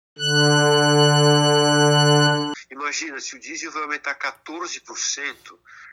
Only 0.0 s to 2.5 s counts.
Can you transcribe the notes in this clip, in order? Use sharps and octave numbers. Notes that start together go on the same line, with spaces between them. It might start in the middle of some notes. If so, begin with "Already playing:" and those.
D3 F#6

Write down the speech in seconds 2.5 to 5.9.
imagina, se o diesel vai aumentar 14%,